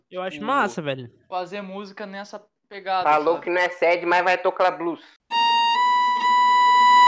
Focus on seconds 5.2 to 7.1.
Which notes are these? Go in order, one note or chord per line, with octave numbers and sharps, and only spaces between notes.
A#5
B5
B5